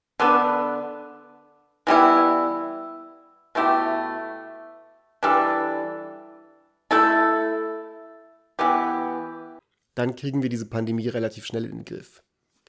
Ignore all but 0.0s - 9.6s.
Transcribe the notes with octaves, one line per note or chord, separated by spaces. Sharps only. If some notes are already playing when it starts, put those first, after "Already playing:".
D3 B3 D4 B4
E3 G3 B3 E4
B2 A3 E4 G4
E3 G3 D4 A4
A3 E4 A4
E3 B3 G4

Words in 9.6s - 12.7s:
dann kriegen wir diese Pandemie relativ schnell in den Griff.